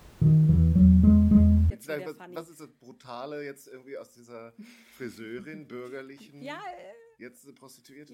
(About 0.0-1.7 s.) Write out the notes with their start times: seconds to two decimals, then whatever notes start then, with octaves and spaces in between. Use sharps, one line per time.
0.21 B2 D#3
0.48 E2 E3
0.75 E2 F#3
1.03 E2 G#3
1.31 E2 G#3